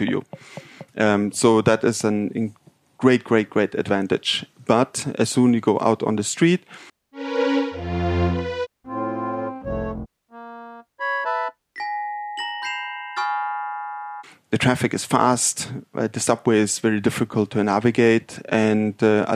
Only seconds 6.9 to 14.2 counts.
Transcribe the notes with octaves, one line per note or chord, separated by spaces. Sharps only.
C#4 A#4 B4
F2 F4
B4
A2 C4 F4
F1 C2 A3 C#5
A#3
C#5 B5
B4 E5 A5 B5
G#5 A#6 B6
A#5 A#6 F#7
B5 G6 A#6 C7 E7 F7
G#5 B5 C#6 D#6 F6 A6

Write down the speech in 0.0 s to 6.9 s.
you. Um, so that is a great, great, great advantage. But as soon you go out on the street,